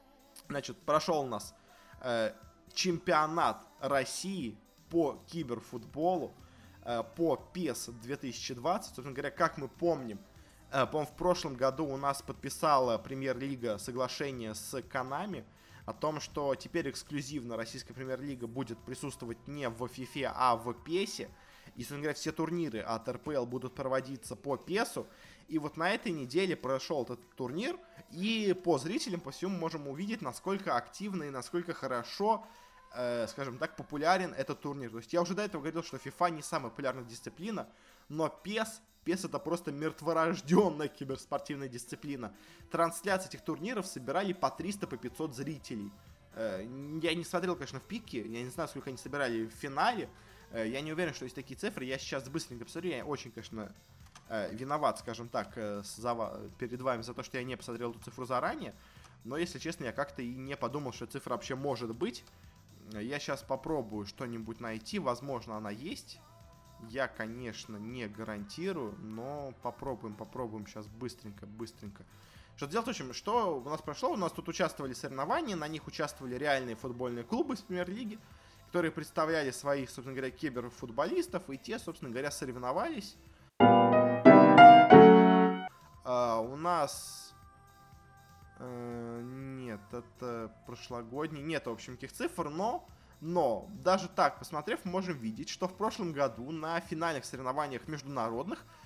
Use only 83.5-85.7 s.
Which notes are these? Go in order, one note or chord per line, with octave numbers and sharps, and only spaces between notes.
A#2 G3 B3 F5
D#5
C3 D#3 G3 B3 E5
F5
F#3 A3 C#4 F#5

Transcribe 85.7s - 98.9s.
А, у нас... Э, нет, это прошлогодний, нет, в общем, каких цифр, но но даже так, посмотрев, можем видеть, что в прошлом году на финальных соревнованиях международных